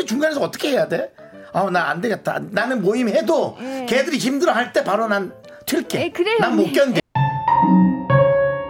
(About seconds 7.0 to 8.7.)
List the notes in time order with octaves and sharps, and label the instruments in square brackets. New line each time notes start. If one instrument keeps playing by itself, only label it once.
[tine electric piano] C#3 [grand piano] A5
[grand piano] A#5
[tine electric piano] F#3 C4 D#4
[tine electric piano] C#3 [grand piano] C#5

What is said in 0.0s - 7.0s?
중간에서 어떻게 해야 돼? 아우 나안 되겠다. 나는 모임 해도 예. 걔들이 힘들어 할때 바로 난 튈게. 예, 그래요, 난못 언니. 견뎌.